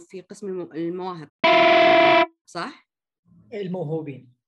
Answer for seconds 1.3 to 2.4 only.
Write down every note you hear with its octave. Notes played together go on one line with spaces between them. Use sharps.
E4 F4